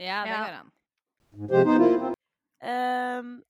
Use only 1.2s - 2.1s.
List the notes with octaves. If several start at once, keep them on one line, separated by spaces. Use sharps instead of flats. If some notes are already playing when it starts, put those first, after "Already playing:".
G#2
C3 F3 G#3 G4 C5
B3 D#4 C5
A#3 E4 F4
C4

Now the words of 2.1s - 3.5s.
Ehm,